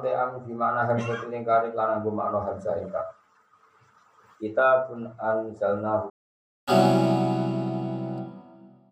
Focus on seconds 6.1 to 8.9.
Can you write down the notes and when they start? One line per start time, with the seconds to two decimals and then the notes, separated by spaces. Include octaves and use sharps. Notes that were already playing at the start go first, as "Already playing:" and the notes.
6.68 C3 E3 F#3 G3 B3 C#4